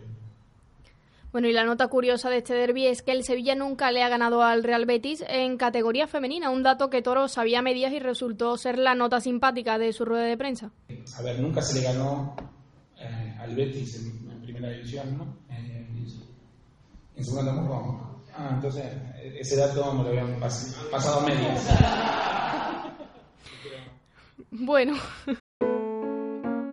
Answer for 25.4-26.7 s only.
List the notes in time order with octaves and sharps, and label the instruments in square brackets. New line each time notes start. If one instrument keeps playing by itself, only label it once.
[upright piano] A3 [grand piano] B3
[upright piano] C#4
[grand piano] A#3 [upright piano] C#4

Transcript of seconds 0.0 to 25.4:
que vivir. Bueno, y la nota curiosa de este derby es que el Sevilla nunca le ha ganado al Real Betis en categoría femenina, un dato que Toro sabía a medias y resultó ser la nota simpática de su rueda de prensa. A ver, nunca se le ganó eh, al Betis en, en primera división, ¿no? Eh, en segunda tampoco. Ah, entonces ese dato me lo habían pas- pasado a medias. Bueno,